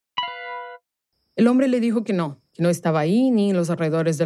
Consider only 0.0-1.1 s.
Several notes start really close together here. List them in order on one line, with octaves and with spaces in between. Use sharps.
B5 F5 B4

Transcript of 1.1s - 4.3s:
El hombre le dijo que no, que no estaba ahí ni en los alrededores de